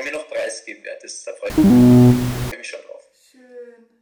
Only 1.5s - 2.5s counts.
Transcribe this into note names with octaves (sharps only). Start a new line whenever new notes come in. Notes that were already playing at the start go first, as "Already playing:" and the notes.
D#3
G2
B2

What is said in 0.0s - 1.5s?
mir noch preisgeben werdet. da freue